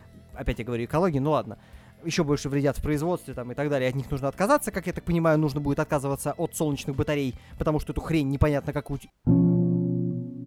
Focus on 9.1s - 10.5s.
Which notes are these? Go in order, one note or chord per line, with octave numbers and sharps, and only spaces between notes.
B2 F3 C4 C#4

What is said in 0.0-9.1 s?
Опять я говорю экологии, ну ладно еще больше вредят в производстве там и так далее, от них нужно отказаться, как я так понимаю, нужно будет отказываться от солнечных батарей, потому что эту хрень непонятно как ут-